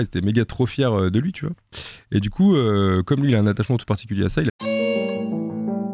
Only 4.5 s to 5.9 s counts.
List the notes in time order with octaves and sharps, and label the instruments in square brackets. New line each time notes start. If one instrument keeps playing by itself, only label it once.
[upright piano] A2 [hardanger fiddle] C#5
[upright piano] A#3
G3
A2
E3
A2
G3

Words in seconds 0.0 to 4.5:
Ils étaient méga trop fiers euh, de lui, tu vois. Et du coup, euh, comme lui, il a un attachement tout particulier à ça, il